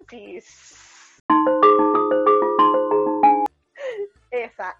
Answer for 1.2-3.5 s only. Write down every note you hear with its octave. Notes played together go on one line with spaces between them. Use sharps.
D#4 C6
C5
G#4 D6
D#4
F4 D#6
C5
G#4 D6
F4
D#4 C6
C5
G#4 A#5
D#4
D4 G#5